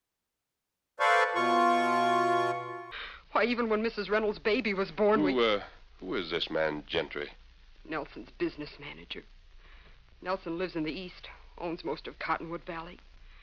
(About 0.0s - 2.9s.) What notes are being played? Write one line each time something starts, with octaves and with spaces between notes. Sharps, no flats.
A4 B4 C5 D5 F5 C#6
B2 F4 C#6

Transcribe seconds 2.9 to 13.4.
Why, even when Mrs. Reynolds' baby was born, Who, we. uh, who is this man, Gentry? Nelson's business manager. Nelson lives in the east, owns most of Cottonwood Valley.